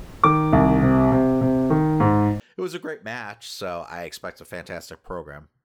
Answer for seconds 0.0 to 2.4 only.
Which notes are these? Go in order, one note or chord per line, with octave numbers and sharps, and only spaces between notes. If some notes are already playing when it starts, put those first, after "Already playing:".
D#3 D6
C2
C3
C3
C3
D#3
G#2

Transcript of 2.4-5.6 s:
it was a great match. So I expect a fantastic program.